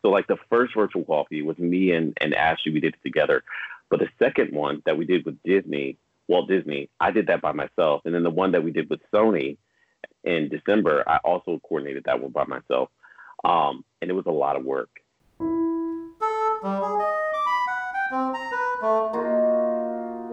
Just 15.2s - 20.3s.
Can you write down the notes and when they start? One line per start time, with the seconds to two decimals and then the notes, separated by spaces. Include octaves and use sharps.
15.40 E4
16.21 A4
16.63 G3
16.82 G#4
16.99 D#5
17.33 D6
17.46 B5
17.67 F#5
17.94 G5
18.11 C4
18.34 A#5
18.52 B4
18.82 A3
19.13 A#3 D#4 F4 F#4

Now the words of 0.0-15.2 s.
So like the first virtual coffee was me and and Ashley. We did it together, but the second one that we did with Disney, Walt Disney, I did that by myself, and then the one that we did with Sony in December, I also coordinated that one by myself, um, and it was a lot of work.